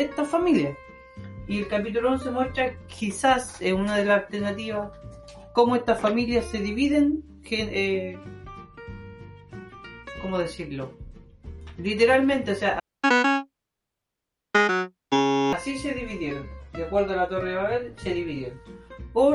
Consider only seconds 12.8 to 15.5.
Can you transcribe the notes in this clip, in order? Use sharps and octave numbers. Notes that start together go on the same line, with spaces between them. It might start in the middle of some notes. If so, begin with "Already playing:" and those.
C#4
B3
C#4
G#3
F#3
C#3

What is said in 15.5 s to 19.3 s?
así se dividieron. De acuerdo a la Torre de Babel, se dividieron. O